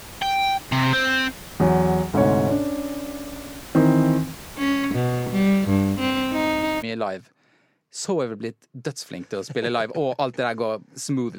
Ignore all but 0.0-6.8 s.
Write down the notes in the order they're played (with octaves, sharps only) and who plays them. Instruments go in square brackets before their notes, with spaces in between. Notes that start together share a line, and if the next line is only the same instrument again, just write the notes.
[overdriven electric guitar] G5
C3
C4
[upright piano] E2 F#3
D2 G#2 C3 C#5
C#4 D4
D#3 E3 C4
[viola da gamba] C#4
B2
G3
G2
C4
D#4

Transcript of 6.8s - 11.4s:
mye live, så er vi blitt dødsflinke til å spille live, og alt det der går smooth,